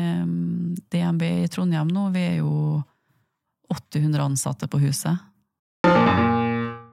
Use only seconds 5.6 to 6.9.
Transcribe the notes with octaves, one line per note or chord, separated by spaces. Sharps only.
F3
A#2
F#2
A#2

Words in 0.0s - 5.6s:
mm, DNB i Trondheim nå, vi er jo 800 ansatte på huset.